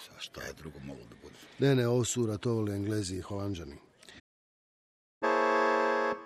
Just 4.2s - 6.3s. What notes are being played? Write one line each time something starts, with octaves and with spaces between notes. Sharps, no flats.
A#3 E4 G#4 C5 C#5 A5